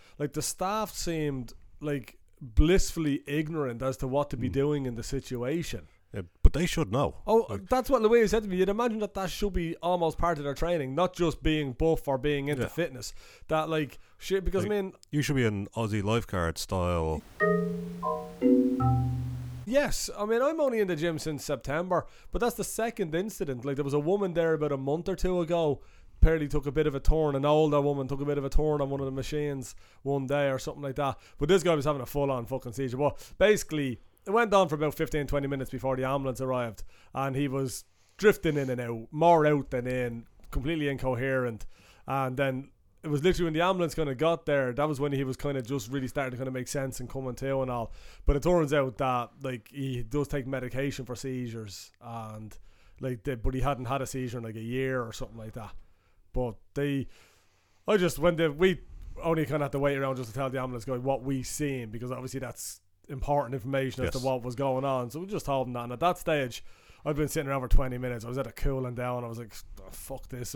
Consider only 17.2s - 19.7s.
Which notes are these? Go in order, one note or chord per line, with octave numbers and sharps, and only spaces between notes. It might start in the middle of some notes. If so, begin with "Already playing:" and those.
F3 G#4 A4 D#5 D#6 A#6
A#4 D#5 F#5 B5 C6
B3 C4 D4 F#4 B4
D#2 B2 G5 E6